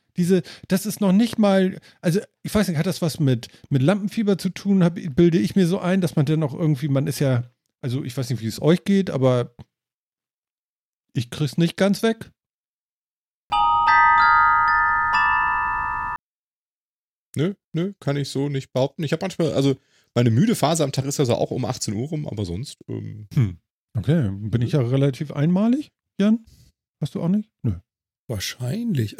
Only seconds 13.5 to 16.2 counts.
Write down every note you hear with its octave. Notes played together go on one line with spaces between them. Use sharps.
G#5 A#5 D#6 F#7
A5 A#5 D#6 G6 A6 B6
D#6 F6 G#6
A6
A5 B5 D6 A6 E7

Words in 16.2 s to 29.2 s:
Nö, nö, kann ich so nicht behaupten. Ich habe manchmal, also meine müde Phase am Tag ist also auch um 18 Uhr rum, aber sonst, ähm, Okay, bin ich ja relativ einmalig, Jan? Hast du auch nicht? Nö. Wahrscheinlich.